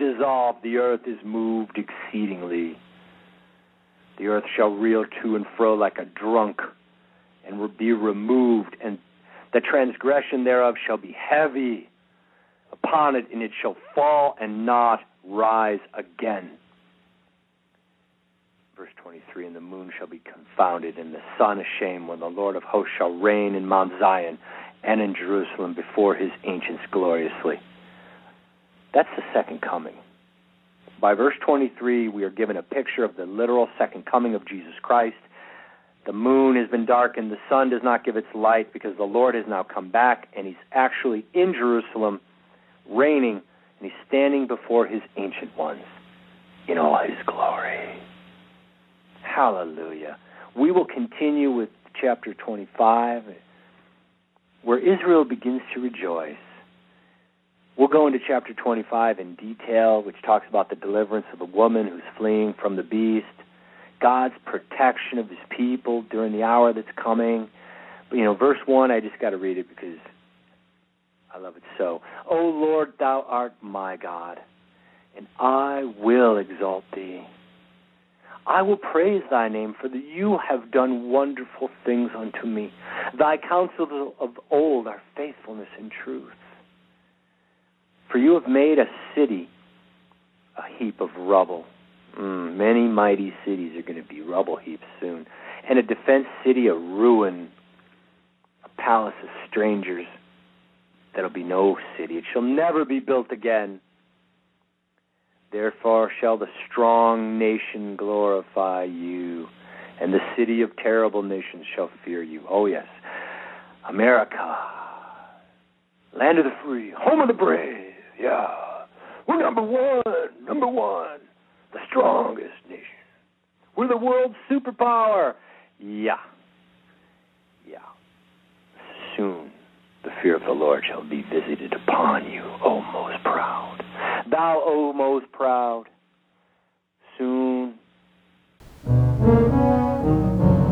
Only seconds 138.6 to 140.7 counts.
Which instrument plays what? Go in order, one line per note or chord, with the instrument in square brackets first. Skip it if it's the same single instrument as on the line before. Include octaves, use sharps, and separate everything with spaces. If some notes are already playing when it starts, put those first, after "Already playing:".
[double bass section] D2 B2
F1 D2 B2 A3 A#3
B3 C#4
C2 A#2 D#3 F#3
F#1 C2 D3 F3 F#3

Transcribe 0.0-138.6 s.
dissolved. The earth is moved exceedingly. The earth shall reel to and fro like a drunk, and will be removed, and the transgression thereof shall be heavy upon it, and it shall fall and not rise again. verse 23 And the moon shall be confounded, and the sun ashamed, when the Lord of hosts shall reign in Mount Zion and in Jerusalem before his ancients gloriously. That's the second coming. By verse 23, we are given a picture of the literal second coming of Jesus Christ. The moon has been darkened, the sun does not give its light because the Lord has now come back, and he's actually in Jerusalem, reigning, and he's standing before his ancient ones in all his glory. Hallelujah. We will continue with chapter 25, where Israel begins to rejoice. We'll go into chapter 25 in detail, which talks about the deliverance of the woman who's fleeing from the beast, God's protection of his people during the hour that's coming. But, you know, verse 1, I just got to read it because I love it so. O Lord, thou art my God, and I will exalt thee. I will praise thy name, for you have done wonderful things unto me. Thy counsels of old are faithfulness and truth. For you have made a city a heap of rubble. Mm, many mighty cities are going to be rubble heaps soon. And a defense city a ruin, a palace of strangers. That'll be no city. It shall never be built again. Therefore shall the strong nation glorify you, and the city of terrible nations shall fear you. Oh, yes. America, land of the free, home of the brave. Yeah. We're number one, number one, the strongest nation. We're the world's superpower. Yeah. Yeah. Soon the fear of the Lord shall be visited upon you, O most proud. Thou, O most proud. Soon